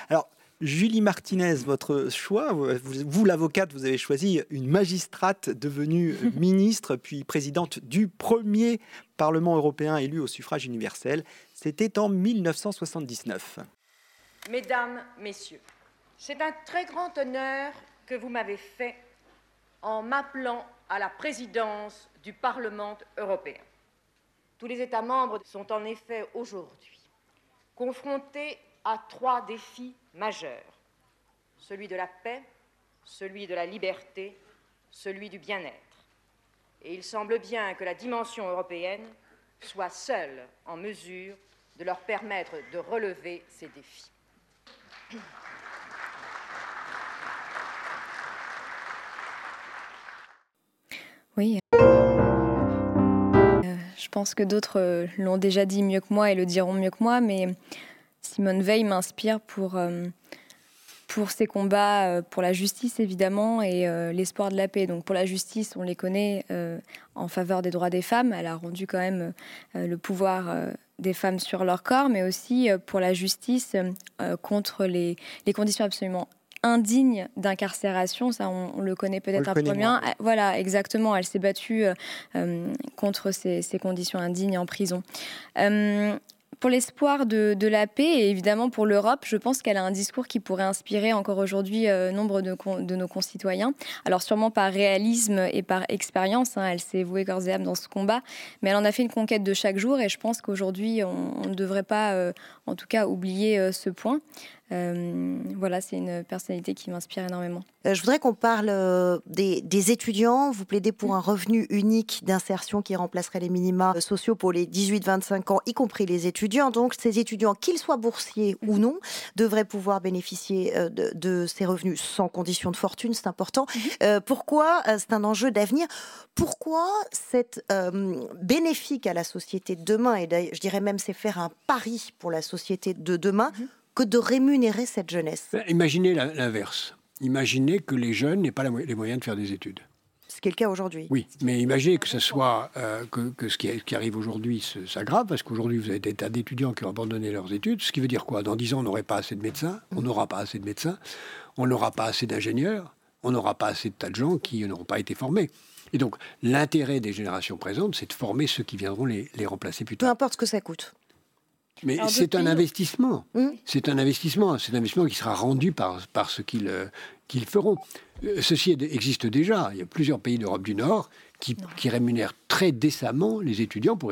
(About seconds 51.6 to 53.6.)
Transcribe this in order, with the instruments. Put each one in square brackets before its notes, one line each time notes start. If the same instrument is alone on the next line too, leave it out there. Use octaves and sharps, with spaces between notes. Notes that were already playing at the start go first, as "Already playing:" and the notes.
[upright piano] A#4
[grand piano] C2 A#2 G3 A#3 E4 [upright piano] C5
[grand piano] C2 A#2 G3 A#3 E4
G2 G3 C4
G2 G3 C4
[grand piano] C2 A#2 G#3 E4 [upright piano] G4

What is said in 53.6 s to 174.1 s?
euh, je pense que d'autres euh, l'ont déjà dit mieux que moi et le diront mieux que moi, mais Simone Veil m'inspire pour, euh, ses combats pour la justice, évidemment, et l'espoir de la paix. Donc pour la justice, on les connaît en faveur des droits des femmes. Elle a rendu quand même le pouvoir des femmes sur leur corps, mais aussi pour la justice contre les, les conditions absolument indignes d'incarcération, ça on, on le connaît peut-être un peu bien. moins. Euh, Voilà, exactement. Elle s'est battue euh, euh, contre ces, ces conditions indignes en prison. Euh, pour l'espoir de, de la paix et évidemment pour l'Europe, je pense qu'elle a un discours qui pourrait inspirer encore aujourd'hui euh, nombre de, con- de nos concitoyens. Alors sûrement par réalisme et par expérience, hein, elle s'est vouée corps et âme dans ce combat, mais elle en a fait une conquête de chaque jour et je pense qu'aujourd'hui on, on ne devrait pas, euh, en tout cas, oublier euh, ce point. Euh, voilà, c'est une personnalité qui m'inspire énormément. Euh, Je voudrais qu'on parle euh, des, des étudiants. Vous plaidez pour un revenu unique d'insertion qui remplacerait les minima sociaux pour les 18-25 ans, y compris les étudiants. Donc, ces étudiants, qu'ils soient boursiers ou non, devraient pouvoir bénéficier de, de ces revenus sans condition de fortune. C'est important. Euh, pourquoi C'est un enjeu d'avenir. Pourquoi c'est bénéfique à la société de demain Et je dirais même, c'est faire un pari pour la société de demain que de rémunérer cette jeunesse. Ben, Imaginez l'inverse. Imaginez que les jeunes n'aient pas la les moyens de faire des études. Ce qui est le cas aujourd'hui. Oui, mais imaginez que ce soit euh, que, que ce qui, qui arrive aujourd'hui s'aggrave, parce qu'aujourd'hui vous avez des tas d'étudiants qui ont abandonné leurs études, ce qui veut dire quoi? Dans 10 ans, on n'aurait pas assez de médecins, on n'aura pas assez de médecins, on n'aura pas assez d'ingénieurs, on n'aura pas assez de tas de gens qui n'auront pas été formés. Et donc, l'intérêt des générations présentes, c'est de former ceux qui viendront les, les remplacer plus Peu tard. importe ce que ça coûte. Mais c'est un investissement. Mm. C'est un investissement. C'est un investissement qui sera rendu par, par ce qu'ils euh, qu'ils feront. Euh, Ceci existe déjà. Il y a plusieurs pays d'Europe du Nord qui, qui rémunèrent très décemment les étudiants pour